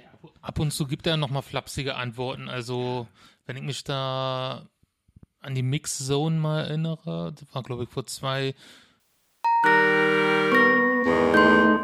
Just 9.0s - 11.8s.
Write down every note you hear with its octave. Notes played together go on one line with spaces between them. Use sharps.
A#5
D#3 G3 A#4 F#6 A#6
B3 C#6 A#6
E2 G#2 D#3 B3
A3 D#4 C6 G6